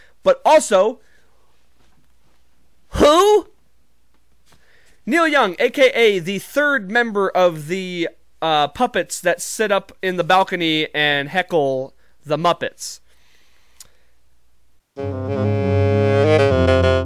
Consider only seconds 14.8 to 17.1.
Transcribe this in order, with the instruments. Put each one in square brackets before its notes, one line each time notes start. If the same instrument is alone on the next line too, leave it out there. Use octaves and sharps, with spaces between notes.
[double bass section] G2 [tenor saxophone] C#3
[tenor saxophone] C3
[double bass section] G#2 [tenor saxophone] C#3
[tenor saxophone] C3
C#3
[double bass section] G2
G#2
[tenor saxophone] D#3
C#3
[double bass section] F2 [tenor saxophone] C3
[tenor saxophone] C3
C3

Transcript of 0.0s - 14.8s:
but also, who? Neil Young, aka the third member of the uh, puppets that sit up in the balcony and heckle the Muppets,